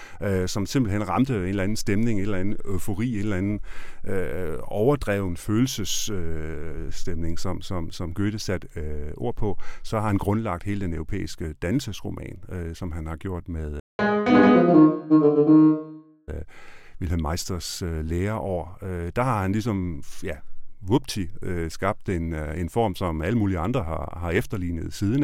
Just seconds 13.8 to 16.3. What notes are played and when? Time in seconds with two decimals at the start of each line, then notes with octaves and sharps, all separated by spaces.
13.99 G#3
14.26 G#2 B3
14.34 G2 G#3
14.43 B3
14.55 F3
14.68 F3
14.73 D#3
15.10 D#3
15.21 D3
15.35 D3
15.47 D#3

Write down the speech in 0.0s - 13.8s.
øh, som simpelthen ramte en eller anden stemning, en eller anden eufori, en eller anden øh, overdreven følelsesstemning, øh, som, som, som Goethe satte øh, ord på. Så har han grundlagt hele den europæiske dansesroman, øh, som han har gjort med...